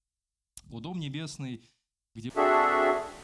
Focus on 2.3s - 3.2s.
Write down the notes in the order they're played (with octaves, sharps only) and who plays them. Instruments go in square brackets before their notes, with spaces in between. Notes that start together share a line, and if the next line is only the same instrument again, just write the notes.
[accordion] C4 D4 F#4 G#4 A4 E5